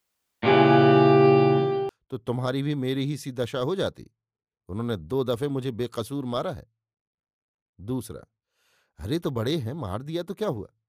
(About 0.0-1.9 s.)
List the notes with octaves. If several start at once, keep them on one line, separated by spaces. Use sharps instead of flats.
A#2 C#3 E3 G4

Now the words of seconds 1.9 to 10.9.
तो तुम्हारी भी मेरी ही सी दशा हो जाती। उन्होंने दो दफे मुझे बेकसूर मारा है। दूसरा, अरे तो बड़े हैं, मार दिया तो क्या हुआ?